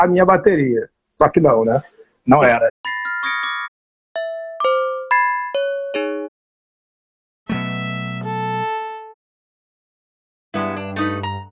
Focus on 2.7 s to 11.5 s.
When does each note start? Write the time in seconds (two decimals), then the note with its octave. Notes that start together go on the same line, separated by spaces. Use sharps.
2.85 B5 A6 A#6 C7
3.05 F6
3.23 C#6 D#6 G#6 A#6 C#7 D7
3.43 D6
4.16 E5
4.60 C5 D6
5.11 B5 G#6 A6 C7
5.55 C#5
5.94 D#4 G#4 C#5
7.49 B2 F#3 A3 E5
8.23 A4
10.54 G2 G#3 B3 E4
10.76 D4
10.96 A3 D#4 B4
11.23 A#5